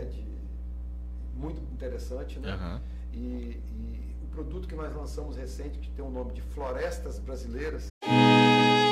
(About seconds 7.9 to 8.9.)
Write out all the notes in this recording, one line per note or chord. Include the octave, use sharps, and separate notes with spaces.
B2 G#3 B3 D#4 G#4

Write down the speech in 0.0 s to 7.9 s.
De, muito interessante, né? Aham. E, e o produto que nós lançamos recente, que tem o nome de Florestas Brasileiras,